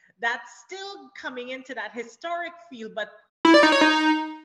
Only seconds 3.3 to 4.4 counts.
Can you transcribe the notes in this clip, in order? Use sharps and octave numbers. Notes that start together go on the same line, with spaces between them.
E4
D5
D#4
C#5
D#4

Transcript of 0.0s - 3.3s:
that's still coming into that historic feel, but